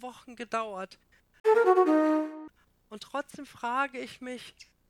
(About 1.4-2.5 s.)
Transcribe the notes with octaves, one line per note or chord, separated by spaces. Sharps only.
A4
A#4
F#4
F#4
D#4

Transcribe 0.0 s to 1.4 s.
Wochen gedauert.